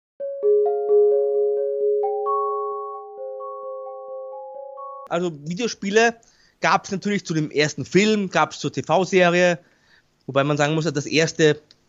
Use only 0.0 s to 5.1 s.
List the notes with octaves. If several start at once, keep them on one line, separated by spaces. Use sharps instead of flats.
C#5
G#4
F5
G#4
C#5
G#4
C#5
G#4
G5
C#6
C#5
G#4
G5
C5
C#6
C5
G5
C5
G#5
C#5
C#6